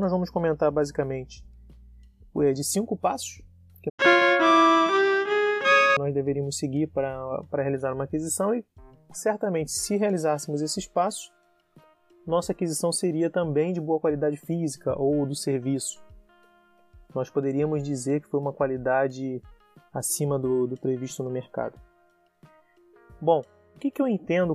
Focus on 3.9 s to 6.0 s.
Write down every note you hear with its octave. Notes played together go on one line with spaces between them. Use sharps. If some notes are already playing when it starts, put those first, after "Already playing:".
F4 C#5
E4 D6
G4
G#4
C#5 D#6